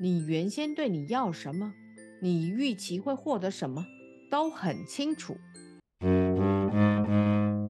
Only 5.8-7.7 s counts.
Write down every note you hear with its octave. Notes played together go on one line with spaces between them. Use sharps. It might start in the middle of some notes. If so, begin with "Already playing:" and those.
F#2
G2
G#2
G#2